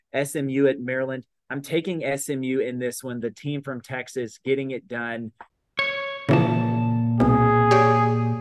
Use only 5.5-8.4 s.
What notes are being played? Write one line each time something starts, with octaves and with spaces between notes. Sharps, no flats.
C#5
A#2 C#3 E3 F3 A5
C2 B2 G#4
G4 C#5 D5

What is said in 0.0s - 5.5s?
SMU at Maryland. I'm taking SMU in this one, the team from Texas getting it done.